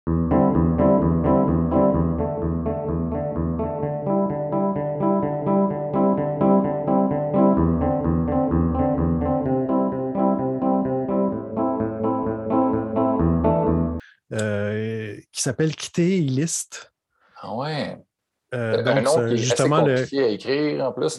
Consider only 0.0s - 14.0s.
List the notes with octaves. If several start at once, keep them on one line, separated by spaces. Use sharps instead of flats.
E2
D3 G3 C4 E4
E2
D3 G3 C4 E4
E2
D3 G3 C4 E4
E2
D3 G3 C4 E4
E2
D3 A3
E2
D3 A3
E2
D3 A3
E2
D3 A3
D3
G3 E4
D3
G3 E4
D3
G3 E4
D3
G3 E4
D3
G3 C4 E4
D3
G3 C4 E4
D3
G3 C4 E4
D3
G3 C4 E4
E2
D3 C4
E2
D3 C4
E2
D3 C4
E2
D3 C4
C3
G3 C4 E4
C3
G3 C4 E4
C3
G3 C4 E4
C3
G3 C4 E4
A2
A3 C4 E4
A2
A3 C4 E4
A2
A3 C4 E4
A2
A3 C4 E4
E2
E3 A3 D4
E2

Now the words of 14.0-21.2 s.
euh, qui s'appelle Quitter List. Ah ouais. Euh, donc, nom justement, le, à écrire en plus.